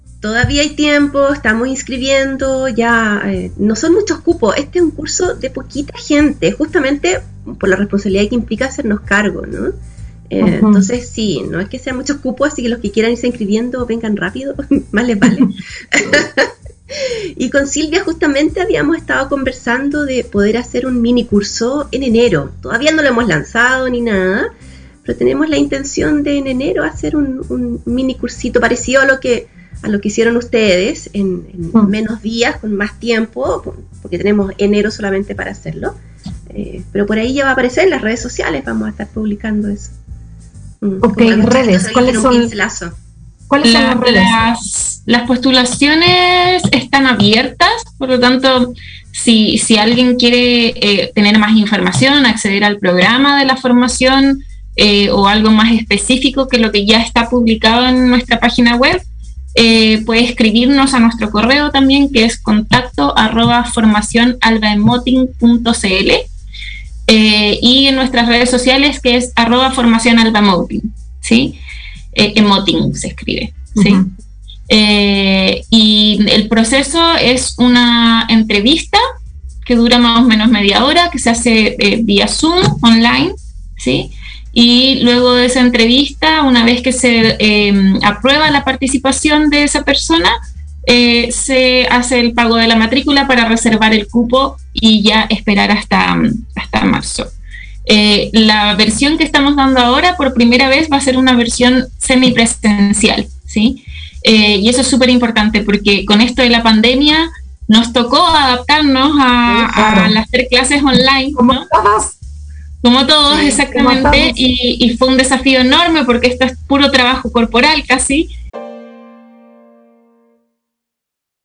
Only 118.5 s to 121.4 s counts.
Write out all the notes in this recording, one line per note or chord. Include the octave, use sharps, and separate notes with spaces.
A#3 C5 D5 G5